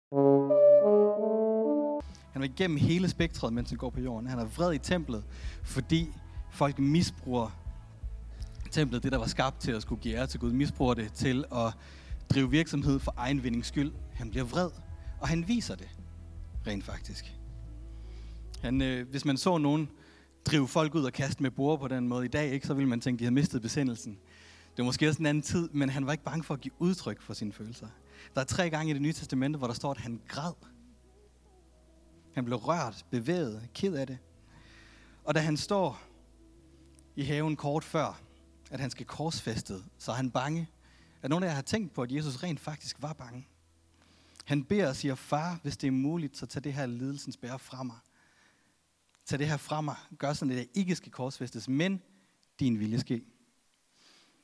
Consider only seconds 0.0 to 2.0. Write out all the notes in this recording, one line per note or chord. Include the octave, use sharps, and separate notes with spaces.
C#3
D5
G#3
A3
D4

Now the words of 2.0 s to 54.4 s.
Han var igennem hele spektret, mens han går på jorden. Han er vred i templet, fordi folk misbruger templet, det der var skabt til at skulle give ære til Gud, misbruger det til at drive virksomhed for egen vindings skyld. Han bliver vred, og han viser det rent faktisk. Han, øh, hvis man så nogen drive folk ud og kaste med bord på den måde i dag, ikke, så ville man tænke, at de havde mistet besindelsen. Det var måske også en anden tid, men han var ikke bange for at give udtryk for sine følelser. Der er tre gange i det nye testamente, hvor der står, at han græd. Han blev rørt, bevæget, ked af det. Og da han står i haven kort før, at han skal korsfæstet, så er han bange. Er nogen af jer har tænkt på, at Jesus rent faktisk var bange? Han beder og siger, far, hvis det er muligt, så tag det her lidelsens bære fra mig. Tag det her fra mig. Gør sådan, at jeg ikke skal korsfæstes, men din vilje ske.